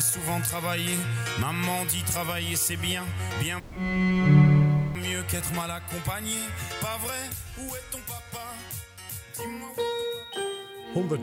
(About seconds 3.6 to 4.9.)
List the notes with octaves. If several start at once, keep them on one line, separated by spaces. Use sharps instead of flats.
F#3
D3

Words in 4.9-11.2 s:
mieux qu'être mal accompagné. Pas vrai? Où est ton papa? Dis-moi. 100